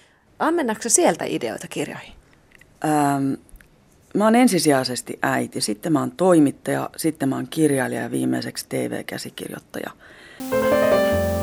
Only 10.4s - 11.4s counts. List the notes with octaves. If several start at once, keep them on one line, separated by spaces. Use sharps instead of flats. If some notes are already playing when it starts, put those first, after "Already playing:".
Already playing: C4
A3 C5
C5
C4 D5
D#5
G3 D5
F2